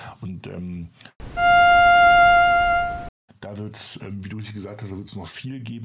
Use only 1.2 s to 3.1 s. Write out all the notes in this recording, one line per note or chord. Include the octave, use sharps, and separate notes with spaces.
F5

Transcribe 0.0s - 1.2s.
Und ähm,